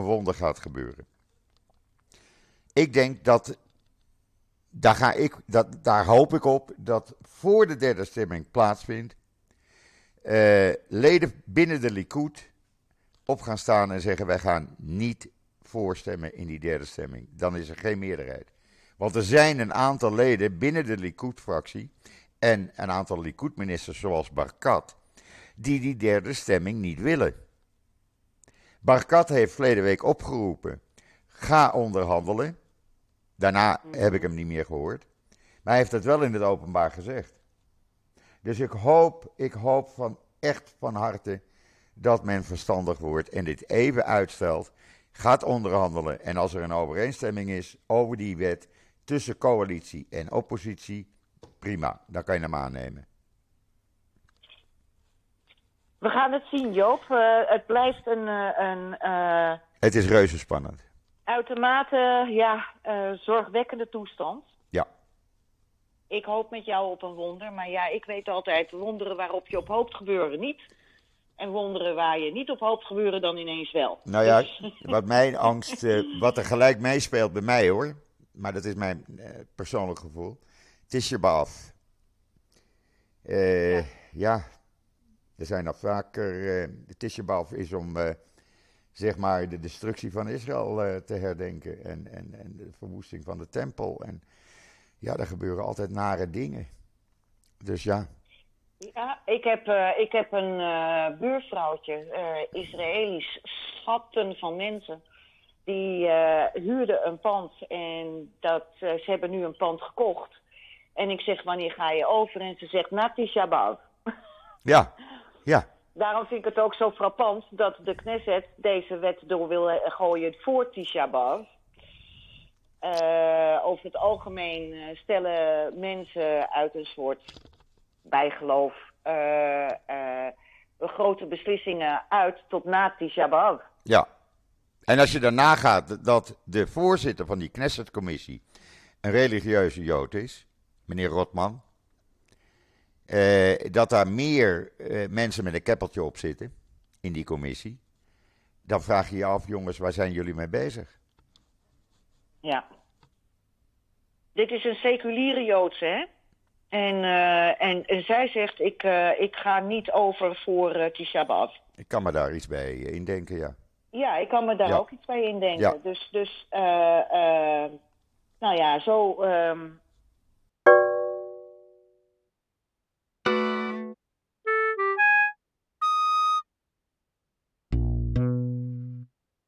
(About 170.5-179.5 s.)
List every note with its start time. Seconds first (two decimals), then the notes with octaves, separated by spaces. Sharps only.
170.66 F#4 B4 D5 G5 C#6
173.26 A3 E4 F#4 B4 D5 F#5
174.46 A4
174.78 G4
174.98 G#5
175.82 D#6
177.72 A#1
178.16 B2